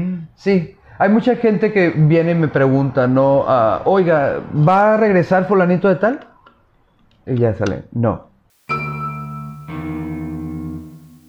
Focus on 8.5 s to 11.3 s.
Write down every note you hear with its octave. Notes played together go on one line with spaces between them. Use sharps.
D2 E6 D7
E2 D#3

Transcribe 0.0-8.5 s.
Sí. Hay mucha gente que viene y me pregunta, ¿no? Ah, Oiga, ¿va a regresar fulanito de tal? Y ya sale, no.